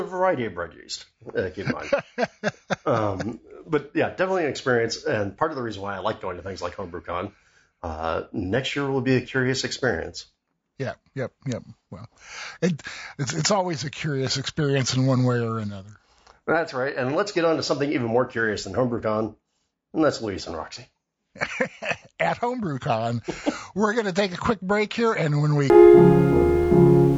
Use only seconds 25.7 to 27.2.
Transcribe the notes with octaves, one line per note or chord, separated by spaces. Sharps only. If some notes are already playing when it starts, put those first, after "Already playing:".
Already playing: F4 G#4
C#3 F3
D#2
C#3 F3